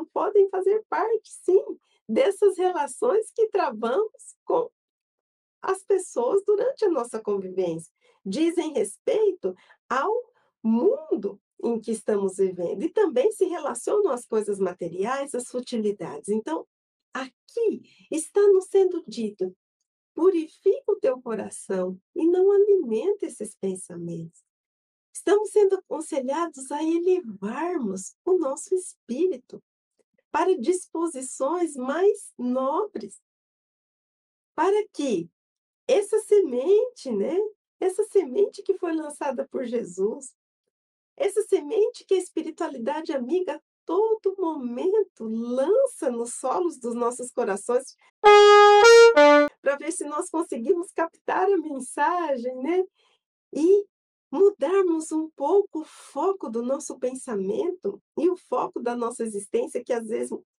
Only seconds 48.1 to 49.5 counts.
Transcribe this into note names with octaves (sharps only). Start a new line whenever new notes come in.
G#4
A#4
D4